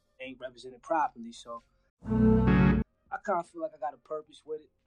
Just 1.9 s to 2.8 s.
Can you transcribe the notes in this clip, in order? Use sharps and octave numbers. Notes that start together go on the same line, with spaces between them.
B1 F#2 A3
C#3 F#3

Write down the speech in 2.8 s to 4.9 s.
I kind of feel like I got a purpose with it.